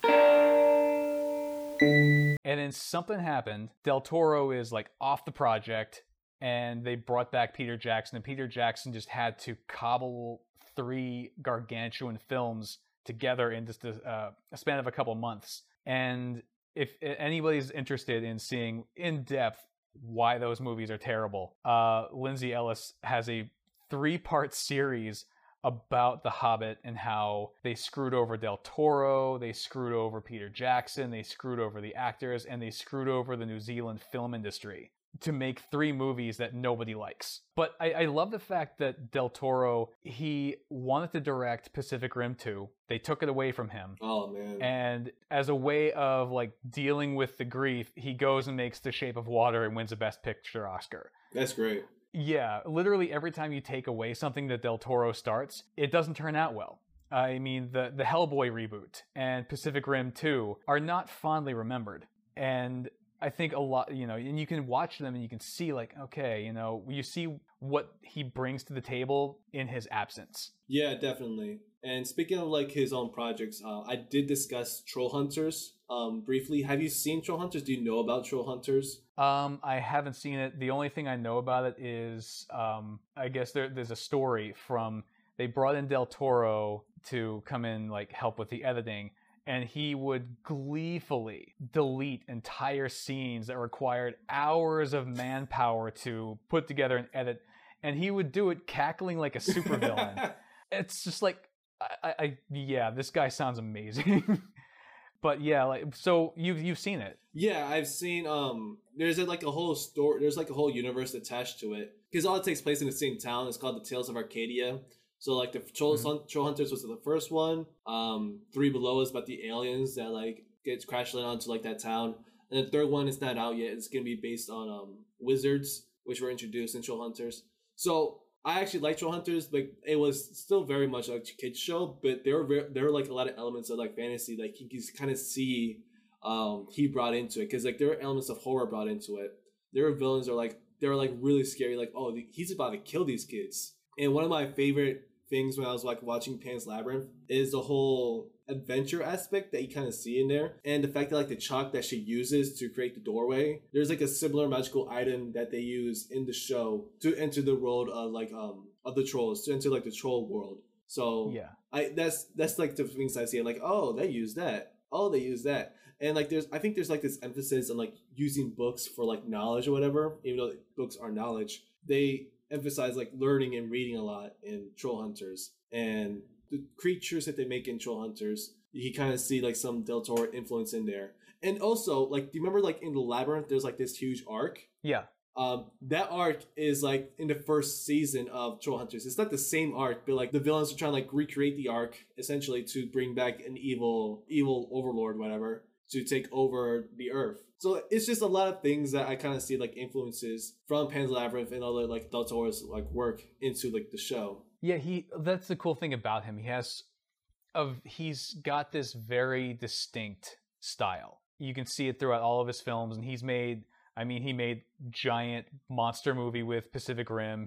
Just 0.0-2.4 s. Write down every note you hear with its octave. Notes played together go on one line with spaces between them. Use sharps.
D4 A#4
D3 B6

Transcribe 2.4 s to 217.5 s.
And then something happened. Del Toro is like off the project and they brought back Peter Jackson and Peter Jackson just had to cobble three gargantuan films together in just a, uh, a span of a couple months. And if anybody's interested in seeing in depth why those movies are terrible, uh, Lindsay Ellis has a three part series about The Hobbit and how they screwed over Del Toro, they screwed over Peter Jackson, they screwed over the actors, and they screwed over the New Zealand film industry to make three movies that nobody likes. But I, I love the fact that Del Toro, he wanted to direct Pacific Rim 2. They took it away from him. Oh man. And as a way of like dealing with the grief, he goes and makes The Shape of Water and wins a Best Picture Oscar. That's great. Yeah, literally every time you take away something that Del Toro starts, it doesn't turn out well. I mean, the the Hellboy reboot and Pacific Rim 2 are not fondly remembered. And I think a lot, you know, and you can watch them and you can see like, okay, you know, you see what he brings to the table in his absence. Yeah, definitely. And speaking of like his own projects, uh, I did discuss Troll Hunters um, briefly. Have you seen Troll Hunters? Do you know about Troll Hunters? Um, I haven't seen it. The only thing I know about it is, um, I guess there, there's a story from they brought in Del Toro to come in like help with the editing, and he would gleefully delete entire scenes that required hours of manpower to put together and edit, and he would do it cackling like a supervillain. it's just like I, I yeah, this guy sounds amazing. but yeah, like so you've you've seen it. Yeah, I've seen. Um, there's a, like a whole story. There's like a whole universe attached to it because all it takes place in the same town. It's called the Tales of Arcadia. So like the Troll, mm-hmm. Troll Hunters was the first one. Um, Three Below is about the aliens that like gets crash land onto like that town. And the third one is not out yet. It's gonna be based on um wizards, which were introduced in Troll Hunters. So I actually like Troll Hunters, but it was still very much like a kids show. But there were there were like a lot of elements of like fantasy, like you can kind of see um he brought into it because like there were elements of horror brought into it. There were villains that are like they were like really scary, like oh he's about to kill these kids. And one of my favorite things when I was like watching Pan's Labyrinth is the whole adventure aspect that you kind of see in there, and the fact that like the chalk that she uses to create the doorway. There's like a similar magical item that they use in the show to enter the world of like um of the trolls to enter like the troll world. So yeah, I that's that's like the things I see. like oh they use that. Oh, they use that, and like there's, I think there's like this emphasis on like using books for like knowledge or whatever. Even though books are knowledge, they emphasize like learning and reading a lot in Troll Hunters and the creatures that they make in Troll Hunters. You can kind of see like some Del Toro influence in there, and also like, do you remember like in the labyrinth? There's like this huge arc. Yeah. Um, that arc is like in the first season of Troll Hunters. It's not the same arc, but like the villains are trying to like recreate the arc essentially to bring back an evil, evil overlord, whatever to take over the earth. So it's just a lot of things that I kind of see like influences from Pan's Labyrinth and other like Del Toro's like work into like the show. Yeah, he that's the cool thing about him. He has of he's got this very distinct style. You can see it throughout all of his films and he's made I mean, he made giant monster movie with Pacific Rim.